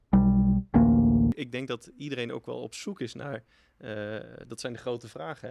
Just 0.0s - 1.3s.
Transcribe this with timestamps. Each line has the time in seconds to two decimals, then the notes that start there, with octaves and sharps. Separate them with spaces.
0.13 B1 G3
0.74 A1 D2 A#3